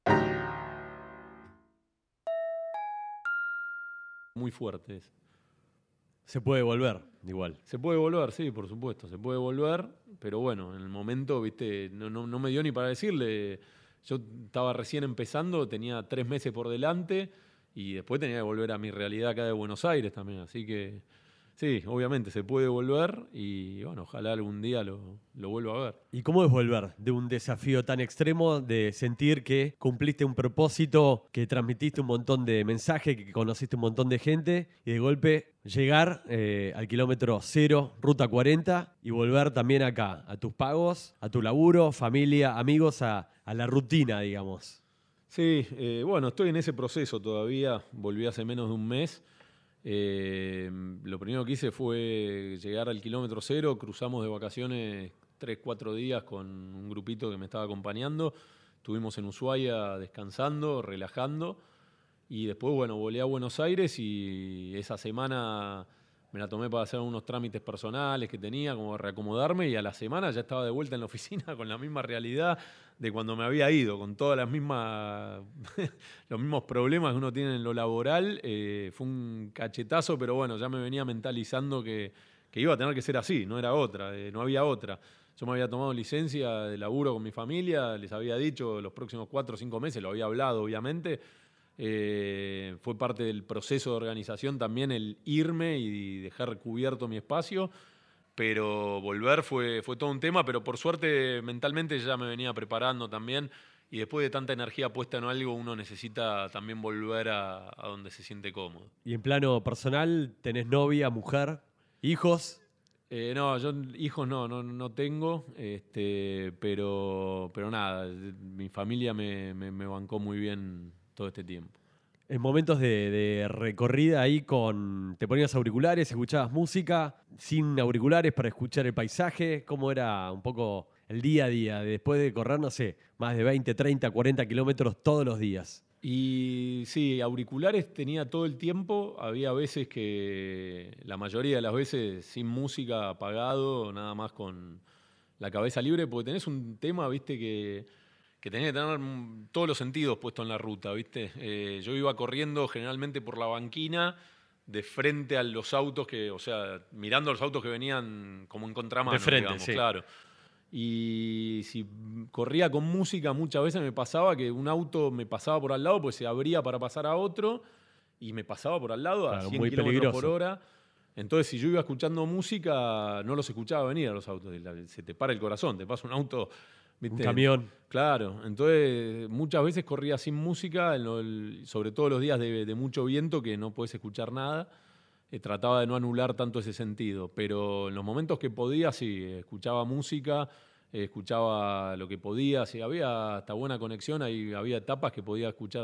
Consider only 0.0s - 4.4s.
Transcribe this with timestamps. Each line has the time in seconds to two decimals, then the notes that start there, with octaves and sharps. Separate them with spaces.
0.06 A1 D2 F#3 D#4 G4 A#5
2.27 E5
2.74 G#5
3.25 F6